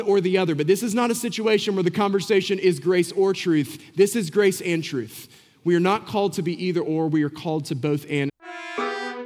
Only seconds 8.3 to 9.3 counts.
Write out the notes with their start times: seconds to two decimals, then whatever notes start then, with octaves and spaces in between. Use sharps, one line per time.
8.43 E4 F4
8.78 B3 G4 G#4 D#6 E6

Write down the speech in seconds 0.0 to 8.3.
or the other, but this is not a situation where the conversation is grace or truth. This is grace and truth. We are not called to be either or, we are called to both and.